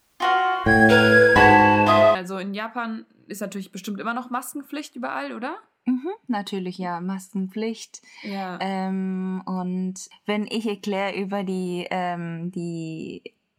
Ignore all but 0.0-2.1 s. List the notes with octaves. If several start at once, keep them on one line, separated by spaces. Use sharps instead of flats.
F4 F#4 F5
A2 G5 G#6
A#4 B4
G#2 F#4 A5 B5
F4 E5 D#6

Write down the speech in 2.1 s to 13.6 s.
Also in Japan ist natürlich bestimmt immer noch Maskenpflicht überall, oder? Mhm, natürlich, ja, Maskenpflicht. Ja. Ähm, und wenn ich erkläre über die, ähm, die